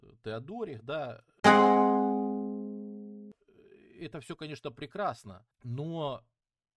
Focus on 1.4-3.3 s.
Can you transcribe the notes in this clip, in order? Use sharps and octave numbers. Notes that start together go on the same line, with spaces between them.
G#3 C4 G#4 F#5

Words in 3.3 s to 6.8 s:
э, это все, конечно, прекрасно, но